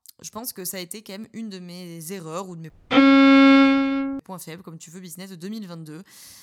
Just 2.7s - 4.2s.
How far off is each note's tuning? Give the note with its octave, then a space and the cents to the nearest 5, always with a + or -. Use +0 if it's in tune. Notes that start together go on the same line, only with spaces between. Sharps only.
C#4 -30